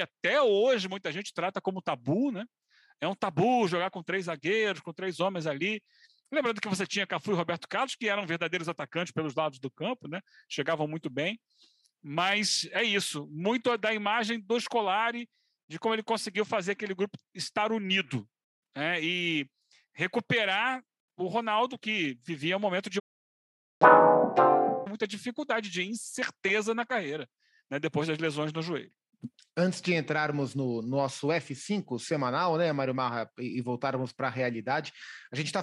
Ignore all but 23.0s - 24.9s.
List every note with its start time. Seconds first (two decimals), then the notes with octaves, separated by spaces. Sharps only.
23.81 D#3 E3 F#3 G#3 B3 D4
24.36 D3 C4 F4 G4